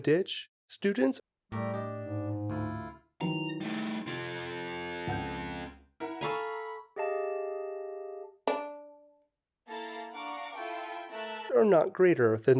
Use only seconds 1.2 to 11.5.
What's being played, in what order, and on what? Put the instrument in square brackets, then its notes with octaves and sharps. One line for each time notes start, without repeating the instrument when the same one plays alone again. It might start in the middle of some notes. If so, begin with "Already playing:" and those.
[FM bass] A2 [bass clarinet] G3 [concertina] A3 G4 A#4
[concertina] D4 [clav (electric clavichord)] G4 D#5
[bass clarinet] G#2
[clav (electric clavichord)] D2 [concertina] E4 F4
[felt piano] D#3 E3 F#3 [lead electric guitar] A#5
[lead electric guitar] G3 A3
[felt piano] C3 [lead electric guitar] C4 F4
[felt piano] C#2 F#5 G6
[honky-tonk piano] E4 A#4 F#5
[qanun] A4 F5 G#5 [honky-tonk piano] A#5 C#6 [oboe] B5
[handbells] G4 G#4 D#5 F5 A5
[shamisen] D4
[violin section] A#3 E4 A4 F5 A#5 A6
D4 F5 F#5 A#5 C#6 D6
E4 F4 A4 G5
A3 A#4 E5 A5 F#6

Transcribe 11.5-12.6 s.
are not greater than